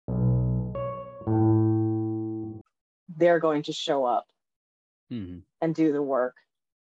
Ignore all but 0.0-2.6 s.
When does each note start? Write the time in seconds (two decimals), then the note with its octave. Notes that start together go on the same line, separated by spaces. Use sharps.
0.08 B1
0.75 C#5
1.27 A2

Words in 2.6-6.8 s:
they're going to show up mm-hmm. and do the work